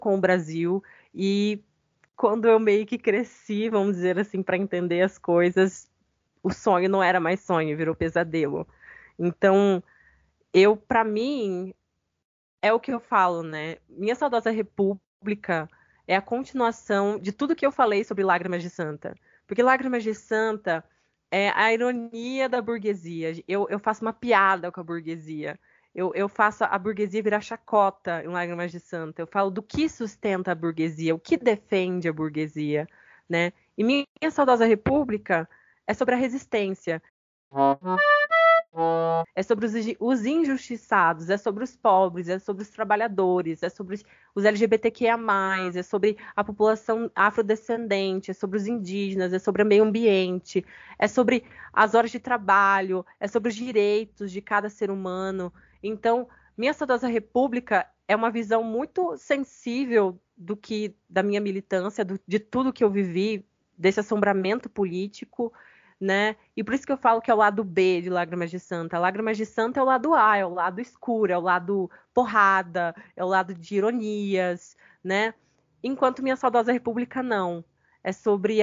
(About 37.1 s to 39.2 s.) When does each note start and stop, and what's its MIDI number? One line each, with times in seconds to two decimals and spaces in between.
37.54 37.72 49
37.84 37.95 54
37.97 38.24 74
38.31 38.58 76
38.75 39.21 52